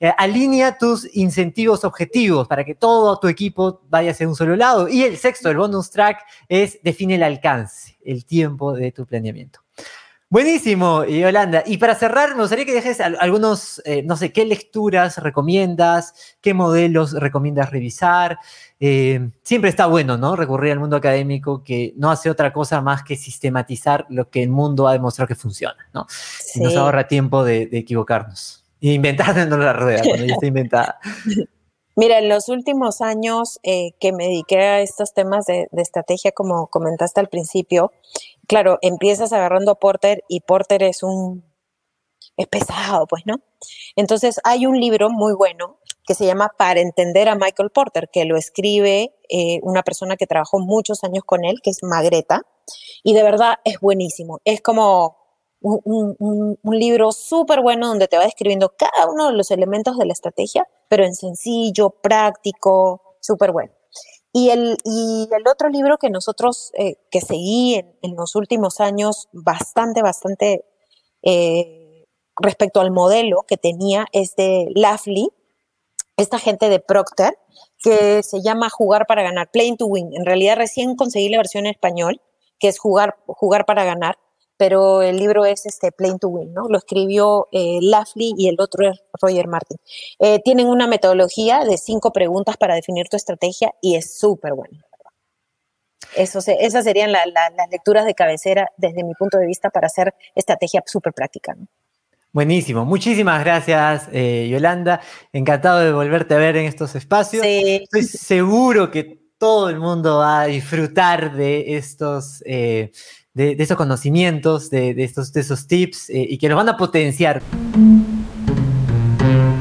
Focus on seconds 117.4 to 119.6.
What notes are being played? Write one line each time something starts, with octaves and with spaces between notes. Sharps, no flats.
A#3
A3
C#3
C3
A#2
C3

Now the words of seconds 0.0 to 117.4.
alinea tus incentivos objetivos para que todo tu equipo vaya hacia un solo lado. Y el sexto, el bonus track, es define el alcance, el tiempo de tu planeamiento. Buenísimo, Yolanda. Y para cerrar, me gustaría que dejes algunos, eh, no sé, qué lecturas recomiendas, qué modelos recomiendas revisar. Eh, siempre está bueno, ¿no? Recurrir al mundo académico que no hace otra cosa más que sistematizar lo que el mundo ha demostrado que funciona, ¿no? nos ahorra tiempo de, equivocarnos. Inventándonos la rueda cuando ya está inventada. Mira, en los últimos años eh, que me dediqué a estos temas de, estrategia, como comentaste al principio, claro, empiezas agarrando a Porter y Porter es un, es pesado, pues, ¿no? Entonces hay un libro muy bueno que se llama Para entender a Michael Porter, que lo escribe eh, una persona que trabajó muchos años con él, que es Magreta, y de verdad es buenísimo. Es como un, libro súper bueno donde te va describiendo cada uno de los elementos de la estrategia, pero en sencillo, práctico, súper bueno. Y el, y el otro libro que nosotros, eh, que seguí en, los últimos años bastante, bastante eh, respecto al modelo que tenía es de Lafley, esta gente de Procter, que se llama Jugar para ganar, Playing to Win. En realidad recién conseguí la versión en español, que es Jugar, jugar para ganar pero el libro es este Plain to Win, ¿no? Lo escribió eh, y el otro es Roger Martin. Eh, tienen una metodología de cinco preguntas para definir tu estrategia y es súper bueno. Eso esas serían las lecturas de cabecera desde mi punto de vista para hacer estrategia súper práctica. ¿no? Buenísimo, muchísimas gracias eh, Yolanda, encantado de volverte a ver en estos espacios. Estoy seguro que todo el mundo va a disfrutar de estos eh, de, esos conocimientos, de, estos, de esos tips eh, y que los van a potenciar,